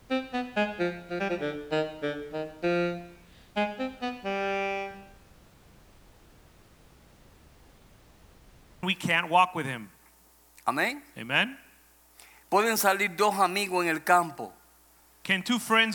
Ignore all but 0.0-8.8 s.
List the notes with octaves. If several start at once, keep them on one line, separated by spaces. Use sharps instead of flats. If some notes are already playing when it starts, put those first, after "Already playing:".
C4
B3
G#3
F3
F3
G3
F3
D3
D#3
D3
D#3
F3
G#3
C4
B3
G3